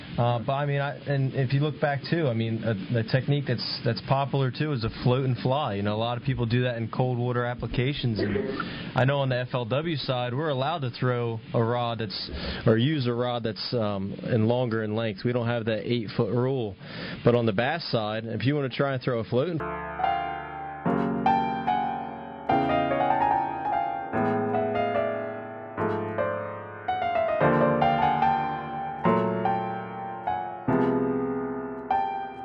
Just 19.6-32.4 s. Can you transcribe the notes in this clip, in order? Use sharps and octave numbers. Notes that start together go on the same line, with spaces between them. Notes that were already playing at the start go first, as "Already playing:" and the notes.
Already playing: D2 D3 F3 A3
F#5
F5 G5
D#2 C#3 F#3 A#3
G5 A5
F#5 G#5
E2 C#3 E3 F5 G5
D#5 F5
C#5 D#5
F#5 G#5
G5 A5
G#5 A#5
G5 A5
G#5
F5 G5
A2 E3 G#3 B3
E5 F#5
D#5 F5
D5 E5
G#2 F3 A3
C5 D5
F#5
F5
E5
D#5
D#2 D3 F3 A#3 C5 D5
C5 D5
F5 G5
A5
F#5 G#5
G5 A5
A#2 F#3 A3 A#5 C6
G5 A5
F#5 G#5
C2 C3 F3 G#3 B3
G5 A5